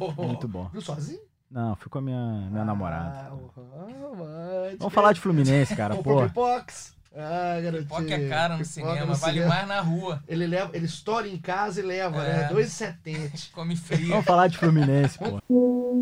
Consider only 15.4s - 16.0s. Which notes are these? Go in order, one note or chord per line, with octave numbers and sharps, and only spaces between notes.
B3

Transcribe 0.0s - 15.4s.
Muito bom. Viu sozinho? Não, fui com a minha, minha Ah, namorada. romântico. Vamos falar de Fluminense, cara, pô. pipox. Ah, garotinho. Pipoca é cara no Pipoca cinema, no vale cinema. mais na rua. Ele, leva, ele estoura em casa e leva, É. né? 2,70. Come frio. Vamos falar de Fluminense, Vamos pô.